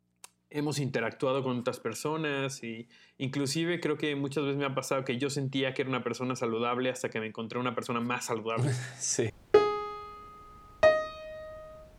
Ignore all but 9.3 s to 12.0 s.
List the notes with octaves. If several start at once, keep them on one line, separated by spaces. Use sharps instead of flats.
G#4
D#5